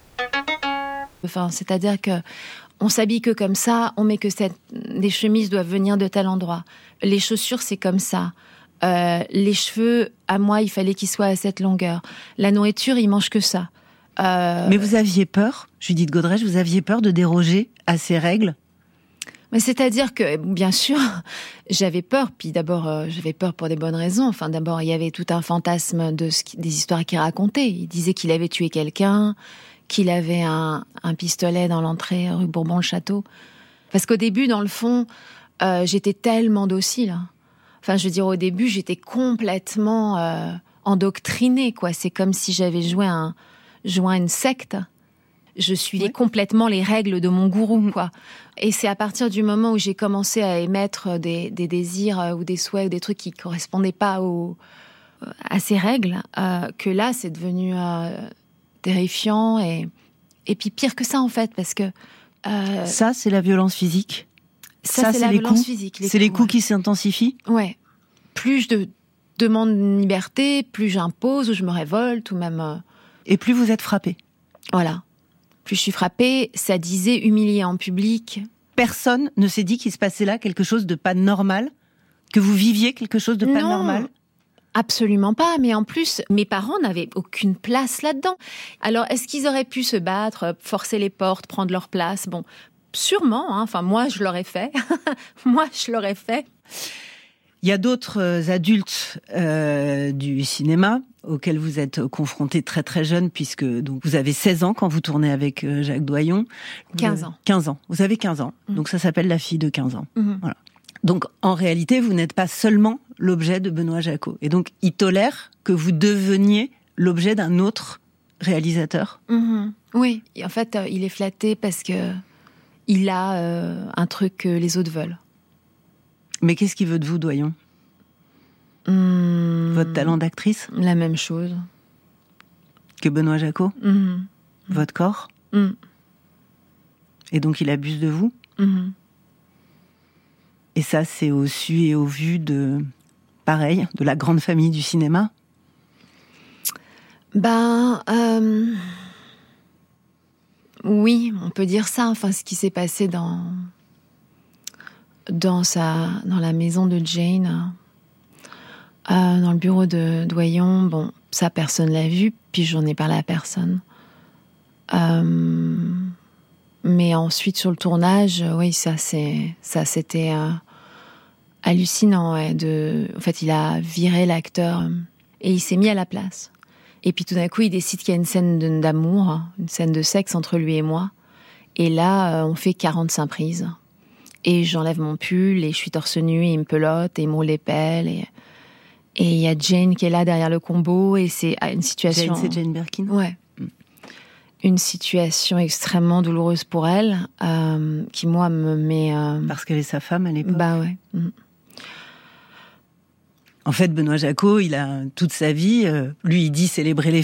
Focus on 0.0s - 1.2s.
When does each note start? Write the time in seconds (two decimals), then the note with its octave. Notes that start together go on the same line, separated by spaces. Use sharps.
0.19 B3
0.33 C#4
0.48 D#4
0.63 C#4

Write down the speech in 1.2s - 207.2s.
Enfin, c'est-à-dire que on s'habille que comme ça, on met que cette, des chemises doivent venir de tel endroit. Les chaussures, c'est comme ça. Euh, les cheveux, à moi, il fallait qu'ils soient à cette longueur. La nourriture, il mange que ça. Euh... Mais vous aviez peur, Judith Godrèche, vous aviez peur de déroger à ces règles? Mais c'est-à-dire que, bien sûr, j'avais peur. Puis d'abord, euh, j'avais peur pour des bonnes raisons. Enfin, d'abord, il y avait tout un fantasme de ce des histoires qu'il racontait. Il disait qu'il avait tué quelqu'un, qu'il avait un, un, pistolet dans l'entrée rue Bourbon-le-Château. Parce qu'au début, dans le fond, euh, j'étais tellement docile. Enfin, je veux dire, au début, j'étais complètement euh, endoctrinée, quoi. C'est comme si j'avais joué un, joué une secte. Je suivais complètement les règles de mon gourou, mm. quoi. Et c'est à partir du moment où j'ai commencé à émettre des, des, désirs euh, ou des souhaits ou des trucs qui correspondaient pas à ces règles euh, que là, c'est devenu terrifiant et, et puis pire que ça en fait parce que euh, ça c'est la violence physique. Ça, c'est la les violence coups. physique. C'est les coups qui s'intensifient. Ouais. Plus je de, demande une liberté, plus j'impose ou je me révolte ou même. Euh, et plus vous êtes frappé. Voilà. Plus je suis frappée, ça disait humilié en public. Personne ne s'est dit qu'il se passait là quelque chose de pas normal, que vous viviez quelque chose de pas non. normal. Absolument pas, mais en plus, mes parents n'avaient aucune place là-dedans. Alors, est-ce qu'ils auraient pu se battre, forcer les portes, prendre leur place? Bon, sûrement. Hein. Enfin, moi, je l'aurais fait. moi, je l'aurais fait. Il y a d'autres adultes euh, du cinéma auxquels vous êtes confrontés très très jeunes, puisque donc vous avez 16 ans quand vous tournez avec euh, Jacques Doyon. 15 ans. 15 ans. Vous avez 15 ans. Mmh. Donc ça s'appelle La fille de 15 ans. Mmh. Voilà. Donc en réalité, vous n'êtes pas seulement l'objet de Benoît Jacot. Et donc il tolère que vous deveniez l'objet d'un autre réalisateur. Mmh. Oui, et en fait, euh, il est flatté parce que il a euh, un truc que les autres veulent. Mais qu'est-ce qu'il veut de vous, Doyon? Mmh. Votre talent d'actrice? La même chose. Que Benoît Jacot? Mmh. Votre corps? Mmh. Et donc il abuse de vous? Et ça, c'est au su et au vu de, pareil, de la grande famille du cinéma? Ben, euh... oui, on peut dire ça. Enfin, ce qui s'est passé dans dans sa dans la maison de Jane, euh, dans le bureau de Doyon. Bon, ça personne l'a vu, puis j'en ai parlé à personne. Euh... Mais ensuite sur le tournage, oui, ça c'est ça c'était hallucinant. Ouais, de, en fait, il a viré l'acteur et il s'est mis à la place. Et puis tout d'un coup, il décide qu'il y a une scène d'amour, une scène de sexe entre lui et moi. Et là, euh, on fait 45 prises. Et j'enlève mon pull et je suis torse nu et il me pelote et il me roule les pelles. Et et il y a Jane qui est là derrière le combo et c'est une situation. Jane, c'est Jane Birkin. Ouais. Une situation extrêmement douloureuse pour elle, euh, qui moi me met. Euh... Parce qu'elle est sa femme à l'époque. Bah ouais. Mm. En fait, Benoît Jacot, il a toute sa vie, euh, lui, il dit célébrer les